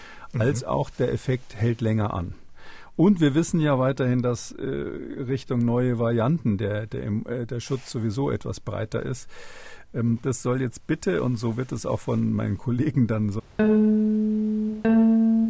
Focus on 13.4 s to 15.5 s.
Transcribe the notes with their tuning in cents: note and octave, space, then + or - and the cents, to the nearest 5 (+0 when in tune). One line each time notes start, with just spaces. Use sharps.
A3 -45
A3 +35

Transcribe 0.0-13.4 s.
mhm. als auch der Effekt hält länger an. Und wir wissen ja weiterhin, dass äh, Richtung neue Varianten der, der, äh, der Schutz sowieso etwas breiter ist. Ähm, das soll jetzt bitte, und so wird es auch von meinen Kollegen dann so